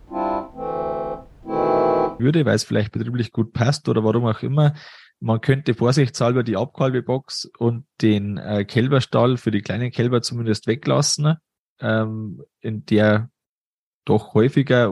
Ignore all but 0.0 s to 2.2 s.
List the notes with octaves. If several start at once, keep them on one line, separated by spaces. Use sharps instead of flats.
G3 C4 D4 E4 F4
D2 E3 A3 C4
B2 D#3 E3 A3 C4 E4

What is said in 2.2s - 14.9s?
würde, weil es vielleicht betrieblich gut passt oder warum auch immer, man könnte vorsichtshalber die Abkalbebox und den äh, Kälberstall für die kleinen Kälber zumindest weglassen, ähm, in der doch häufiger